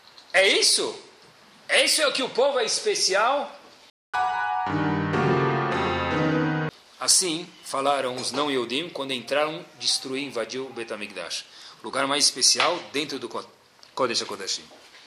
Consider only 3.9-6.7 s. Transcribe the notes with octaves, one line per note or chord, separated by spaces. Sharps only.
F#5 G#5 A#5 B5 D6 F#6
G2 D#3
C#3 F3 A3 A#3 F#4 G4
F2 C4 G#4
D#3 B3 C#4 D#4 B4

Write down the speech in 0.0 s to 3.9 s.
É isso? É isso é o que o povo é especial?